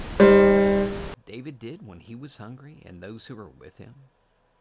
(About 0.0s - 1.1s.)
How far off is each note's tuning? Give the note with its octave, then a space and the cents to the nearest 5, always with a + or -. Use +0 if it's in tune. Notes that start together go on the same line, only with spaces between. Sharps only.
G3 +20 D#4 +0 C5 +0